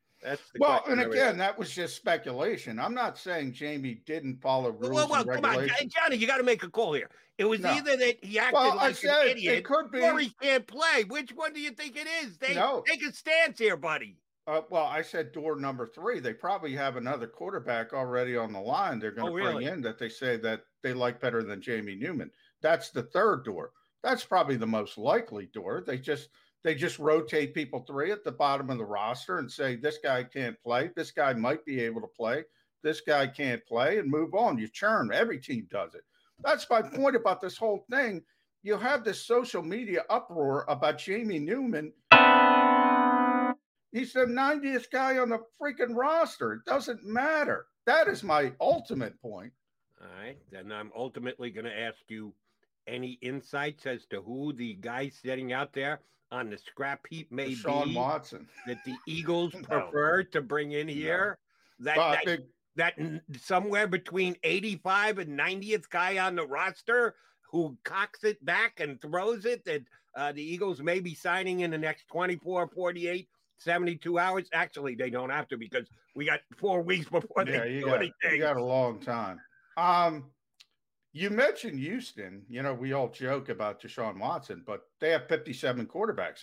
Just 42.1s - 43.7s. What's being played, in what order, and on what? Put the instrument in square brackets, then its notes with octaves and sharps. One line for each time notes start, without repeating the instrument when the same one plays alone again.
[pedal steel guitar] B3 C4 D4 B4 E5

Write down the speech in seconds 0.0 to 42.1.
That's well, and again, that was just speculation. I'm not saying Jamie didn't follow rules well, well, and. Come on, Johnny, you got to make a call here. It was no. either that he acted well, like an idiot, could be. or he can't play. Which one do you think it is? They no. take a stance here, buddy. Uh, well, I said door number three. They probably have another quarterback already on the line. They're going to oh, really? bring in that they say that they like better than Jamie Newman. That's the third door. That's probably the most likely door. They just they just rotate people three at the bottom of the roster and say, this guy can't play. This guy might be able to play. This guy can't play and move on. You churn. Every team does it. That's my point about this whole thing. You have this social media uproar about Jamie Newman.